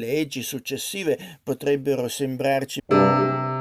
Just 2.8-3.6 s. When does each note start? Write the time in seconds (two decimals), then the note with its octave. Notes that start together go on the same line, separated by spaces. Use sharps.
2.90 G2 C3
3.21 C3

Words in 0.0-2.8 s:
leggi successive potrebbero sembrarci